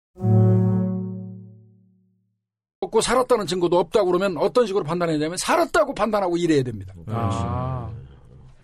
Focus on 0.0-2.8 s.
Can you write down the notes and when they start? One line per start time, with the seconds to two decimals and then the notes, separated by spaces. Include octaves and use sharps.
0.20 A2 F#3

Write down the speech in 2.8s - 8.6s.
없고 살았다는 증거도 없다고 그러면 어떤 식으로 판단해야 되냐면 살았다고 판단하고 이래야 됩니다. 아.